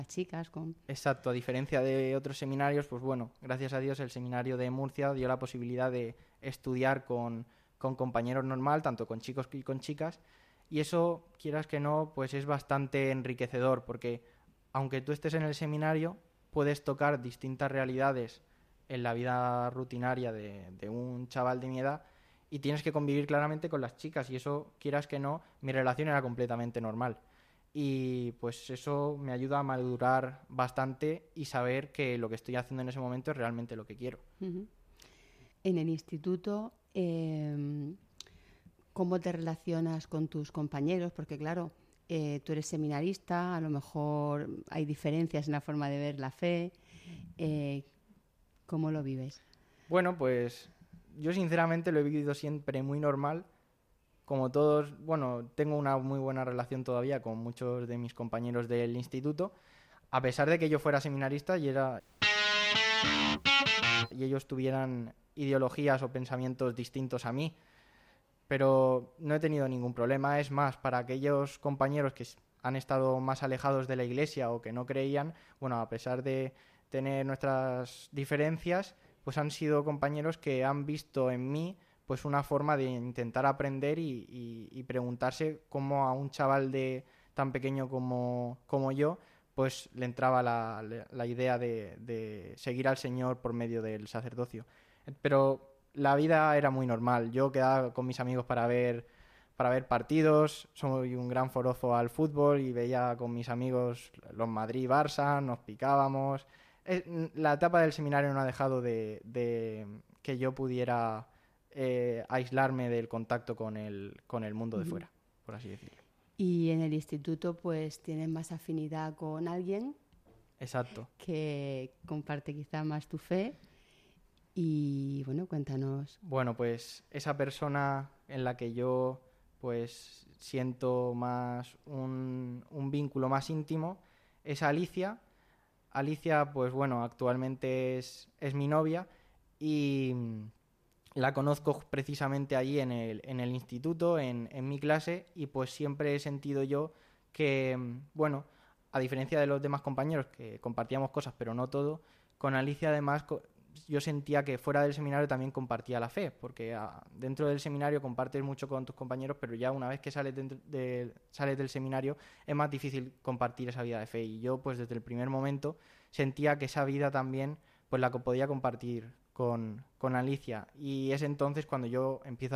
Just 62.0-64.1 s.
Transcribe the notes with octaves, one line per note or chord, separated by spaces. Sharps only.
G#3
A3
D2
C#4
A3
A#2